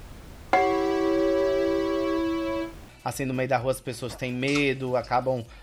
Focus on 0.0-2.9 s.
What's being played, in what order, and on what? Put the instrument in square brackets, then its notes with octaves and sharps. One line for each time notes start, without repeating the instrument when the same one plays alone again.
[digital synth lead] E4 [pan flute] G4 [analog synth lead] C#5 [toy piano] F#5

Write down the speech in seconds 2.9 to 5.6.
assim no meio da rua as pessoas têm medo, acabam